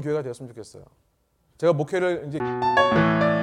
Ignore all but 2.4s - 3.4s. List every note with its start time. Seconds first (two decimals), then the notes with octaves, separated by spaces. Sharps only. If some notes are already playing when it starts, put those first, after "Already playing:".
Already playing: B2
2.62 A5
2.77 C#5
2.92 A2 E3
3.21 D5